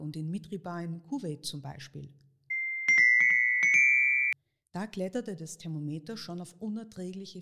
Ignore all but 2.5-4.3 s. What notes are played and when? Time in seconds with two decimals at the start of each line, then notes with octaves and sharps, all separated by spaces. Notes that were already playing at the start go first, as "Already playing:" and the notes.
Already playing: C7
2.88 C7
2.98 B6
3.20 C#7
3.30 C7
3.63 C#7
3.74 D7